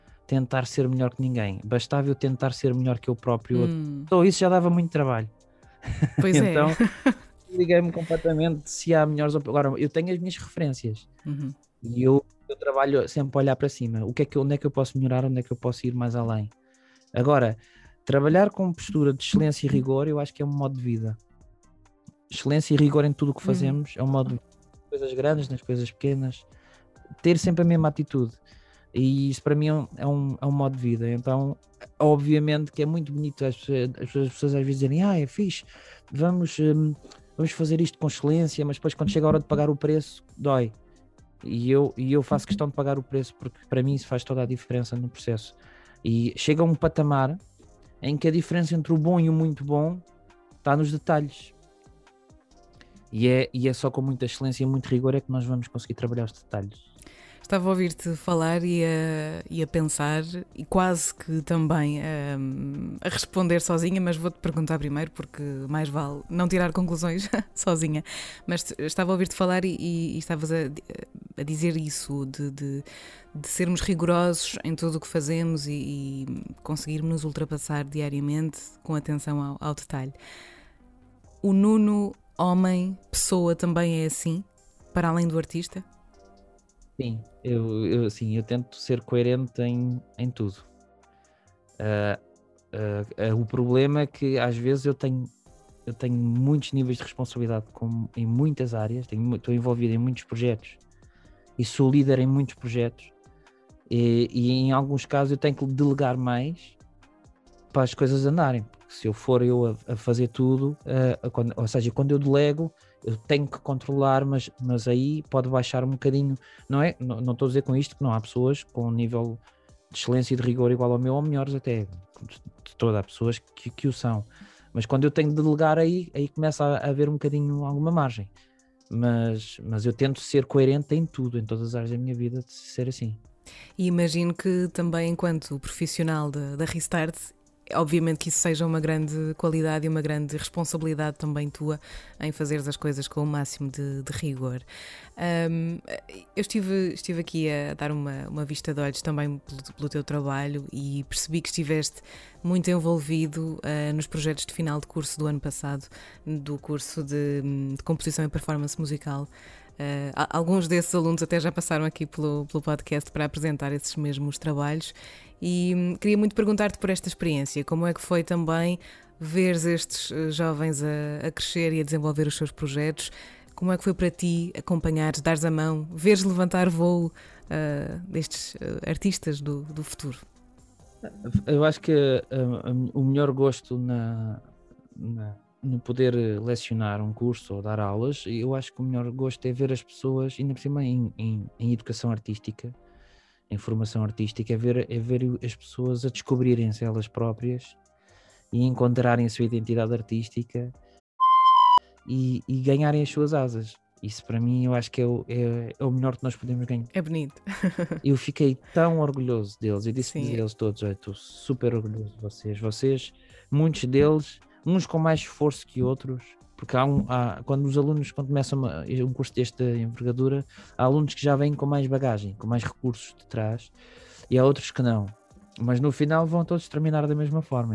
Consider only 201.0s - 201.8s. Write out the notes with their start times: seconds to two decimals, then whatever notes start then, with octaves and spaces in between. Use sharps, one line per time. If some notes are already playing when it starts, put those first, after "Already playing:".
201.21 C6
201.54 B5